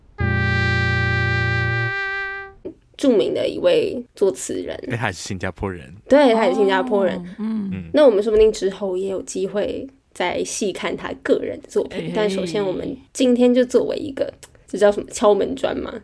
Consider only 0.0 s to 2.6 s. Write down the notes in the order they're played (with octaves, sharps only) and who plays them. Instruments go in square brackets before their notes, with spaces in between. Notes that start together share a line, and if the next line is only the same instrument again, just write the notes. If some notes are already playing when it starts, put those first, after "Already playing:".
[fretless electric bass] F2 G#3 [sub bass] A#2 [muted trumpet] G4